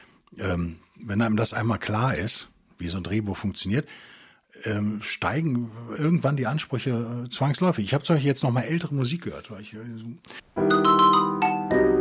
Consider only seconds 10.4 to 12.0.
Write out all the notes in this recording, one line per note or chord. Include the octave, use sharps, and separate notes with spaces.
D#3 G3 B3 E4
D#6 F#6
C6 E6
C6 E6
B5 D#6
F#5 A5
C2 C3 F#3 B3 D#4 D#5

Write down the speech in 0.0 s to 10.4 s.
Ähm, wenn einem das einmal klar ist, wie so ein Drehbuch funktioniert, ähm, steigen irgendwann die Ansprüche äh, zwangsläufig. Ich habe zum Beispiel jetzt noch mal ältere Musik gehört. Weil ich, äh,